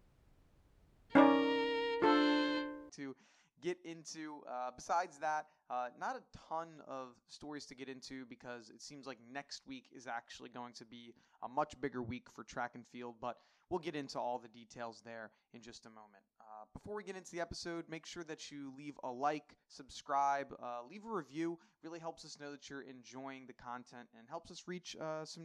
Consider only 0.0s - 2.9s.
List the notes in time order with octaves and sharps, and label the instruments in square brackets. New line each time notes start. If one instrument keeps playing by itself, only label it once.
[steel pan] C#4 D#4 D5 [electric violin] A#4
[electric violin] D4 C5 [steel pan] F4 A4